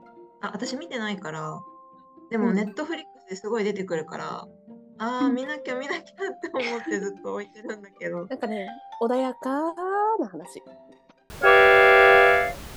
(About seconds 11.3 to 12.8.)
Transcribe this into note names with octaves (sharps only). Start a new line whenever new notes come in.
G4 B4 C#5 D5 E5 F5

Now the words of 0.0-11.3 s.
あ、私見てないから、でもうんネットフリックスですごい出てくるから、ああ、うん見なきゃ見なきゃって思ってずっと置いてるんだけど。なんかね、穏やかな話。